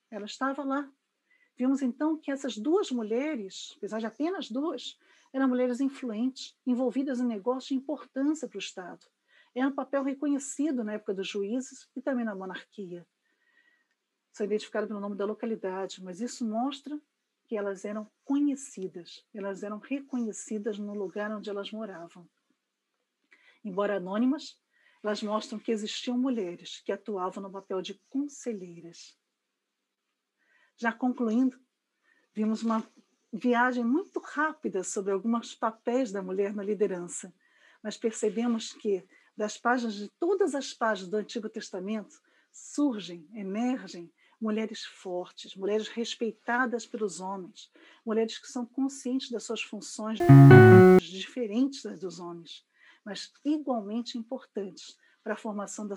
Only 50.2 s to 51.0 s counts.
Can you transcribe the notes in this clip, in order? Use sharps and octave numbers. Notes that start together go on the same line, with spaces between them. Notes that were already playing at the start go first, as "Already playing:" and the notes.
Already playing: F4
C#3
A2 F#4
F#3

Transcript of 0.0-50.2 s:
ela estava lá. Vimos então que essas duas mulheres, apesar de apenas duas, eram mulheres influentes, envolvidas em negócios de importância para o Estado é um papel reconhecido na época dos juízes e também na monarquia. São identificadas pelo nome da localidade, mas isso mostra que elas eram conhecidas, elas eram reconhecidas no lugar onde elas moravam. Embora anônimas, elas mostram que existiam mulheres que atuavam no papel de conselheiras. Já concluindo, vimos uma viagem muito rápida sobre alguns papéis da mulher na liderança, mas percebemos que das páginas de todas as páginas do Antigo Testamento surgem, emergem mulheres fortes, mulheres respeitadas pelos homens, mulheres que são conscientes das suas funções